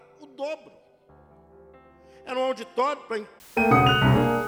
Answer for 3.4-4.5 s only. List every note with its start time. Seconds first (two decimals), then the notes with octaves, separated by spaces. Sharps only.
3.57 A3 A#3 G5 D#7
3.71 E1 C#3 A4 F#5 D#6 C#7
3.86 F#6 F7
4.02 E1 C2
4.14 A#3 D4 G#4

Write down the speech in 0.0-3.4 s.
o dobro. Era um auditório para